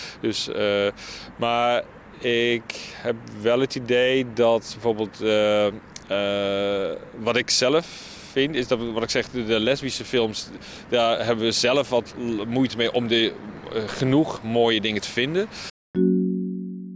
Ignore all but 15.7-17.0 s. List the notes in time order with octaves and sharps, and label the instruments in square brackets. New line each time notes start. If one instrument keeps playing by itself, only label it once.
[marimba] F#3 A#3 C#4 F#4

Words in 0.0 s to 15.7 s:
Dus, maar ik heb wel het idee dat bijvoorbeeld uh, uh, wat ik zelf vind, is dat wat ik zeg, de lesbische films, daar hebben we zelf wat moeite mee om de, uh, genoeg mooie dingen te vinden.